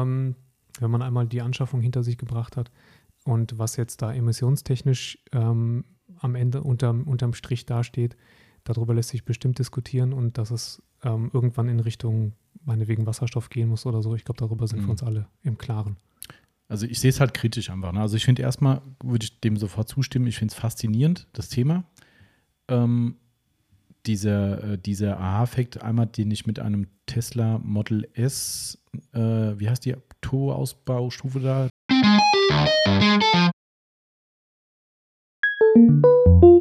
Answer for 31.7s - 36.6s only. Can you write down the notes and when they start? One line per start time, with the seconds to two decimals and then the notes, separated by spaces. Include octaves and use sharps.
31.91 C4
32.03 G#3
32.18 G#5
32.33 G4
32.50 D2
32.67 D#5
32.86 G2
33.01 G#3
33.21 A4
33.34 F3
35.43 G#6
35.61 A4
35.76 A#3
35.89 D3
36.04 B4
36.26 F2
36.42 F4